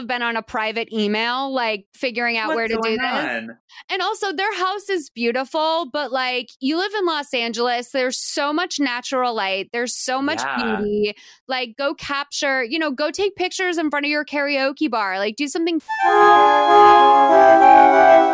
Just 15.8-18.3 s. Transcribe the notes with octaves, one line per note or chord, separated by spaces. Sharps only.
A5
G5
F4 G#4 G#5
G#5
D4
F4 G#4
C#4
E4 G4
C#4 G5
F#5
E4 G4 F#5
E5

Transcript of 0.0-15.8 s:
have been on a private email, like figuring out What's where to do going this. And also, their house is beautiful, but like you live in Los Angeles, there's so much natural light, there's so much Yeah. beauty. Like, go capture, you know, go take pictures in front of your karaoke bar, like, do something